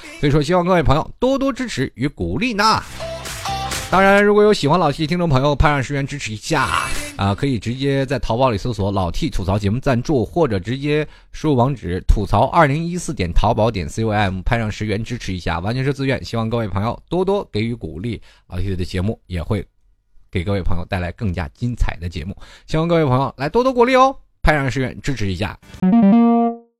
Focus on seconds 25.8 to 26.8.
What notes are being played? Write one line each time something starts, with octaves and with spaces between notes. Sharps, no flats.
F#3
A#3
G3
A#3